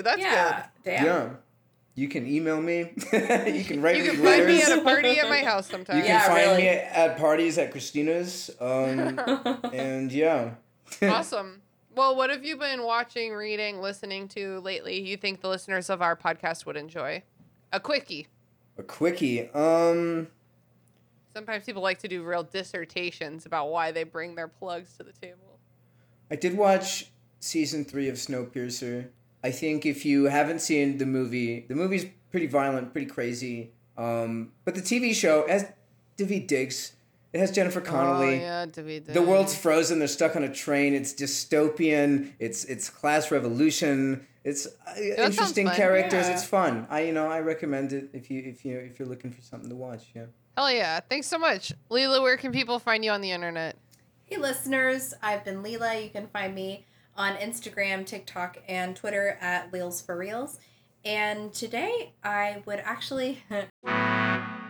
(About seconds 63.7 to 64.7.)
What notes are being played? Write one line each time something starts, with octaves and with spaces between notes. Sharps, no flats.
A2 F#3 B3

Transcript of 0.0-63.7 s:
That's Yeah. Damn. Yeah. You can email me. you can write good. You me can find me at a party at my house sometime. You can Yeah, find really. me at parties at Christina's. Um, and yeah. awesome. Well, what have you been watching, reading, listening to lately you think the listeners of our podcast would enjoy? A quickie. A quickie. Um, Sometimes people like to do real dissertations about why they bring their plugs to the table. I did watch season three of Snowpiercer. I think if you haven't seen the movie, the movie's pretty violent, pretty crazy. Um, but the TV show has Daveed Diggs. It has Jennifer Connelly. Oh, yeah, David. The world's frozen. They're stuck on a train. It's dystopian. It's it's class revolution. It's uh, interesting characters. Yeah. It's fun. I you know I recommend it if you if you if you're looking for something to watch. Yeah. Hell yeah. Thanks so much. Leela, where can people find you on the internet? Hey, listeners. I've been Leela. You can find me on Instagram, TikTok, and Twitter at Leels for Reels. And today I would actually